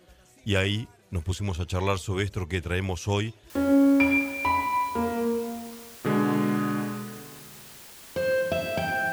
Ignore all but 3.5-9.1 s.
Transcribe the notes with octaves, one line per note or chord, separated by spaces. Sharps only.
C#4
D7
B5
A#3
B2 D3 G#3
C5
E5
G5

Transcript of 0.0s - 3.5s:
Y ahí nos pusimos a charlar sobre esto que traemos hoy